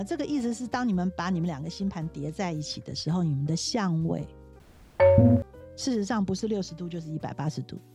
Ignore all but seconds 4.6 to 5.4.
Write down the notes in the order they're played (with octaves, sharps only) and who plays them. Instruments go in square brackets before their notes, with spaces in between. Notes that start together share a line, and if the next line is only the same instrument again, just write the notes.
[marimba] F#2 C#5
[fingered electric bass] A2 A#3 B3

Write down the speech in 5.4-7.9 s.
事实上不是六十度就是一百八十度，